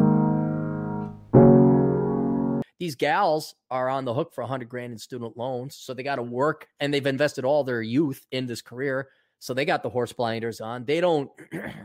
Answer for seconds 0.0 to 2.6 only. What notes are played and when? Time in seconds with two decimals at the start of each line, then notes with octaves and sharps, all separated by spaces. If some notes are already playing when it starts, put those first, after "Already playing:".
Already playing: G#2 D#3 A#3
1.33 D#2 C#3 F#3 C#4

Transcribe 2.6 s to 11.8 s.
These gals are on the hook for a hundred grand in student loans, so they got to work and they've invested all their youth in this career, so they got the horse blinders on. They don't.